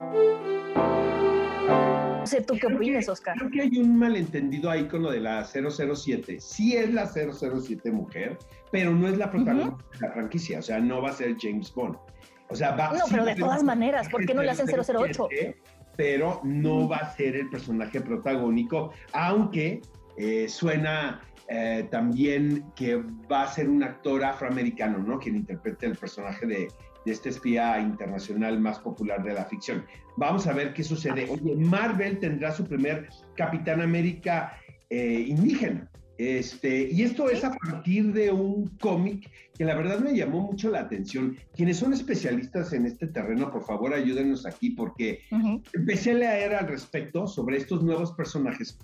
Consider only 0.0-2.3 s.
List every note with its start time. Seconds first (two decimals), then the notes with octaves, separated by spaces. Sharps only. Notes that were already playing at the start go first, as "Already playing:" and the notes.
Already playing: E3 C4 E4
0.14 A4
0.45 G4
0.75 E2 C3 A3 E4 C5
1.67 D3 A3 C4 A4 C5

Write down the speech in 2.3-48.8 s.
sé tú qué opinas, Oscar. Creo que hay un malentendido ahí con lo de la 007. Sí es la 007 mujer, pero no es la protagonista de la franquicia. O sea, no va a ser James Bond. O sea, va, no, pero de todas maneras, ¿por qué no le hacen 008? Pero no va a ser el personaje protagónico, aunque eh, suena eh, también que va a ser un actor afroamericano, ¿no? Quien interprete el personaje de, de este espía internacional más popular de la ficción. Vamos a ver qué sucede. Oye, Marvel tendrá su primer Capitán América eh, indígena. Este, y esto es a partir de un cómic que la verdad me llamó mucho la atención. Quienes son especialistas en este terreno, por favor, ayúdenos aquí porque empecé a leer al respecto sobre estos nuevos personajes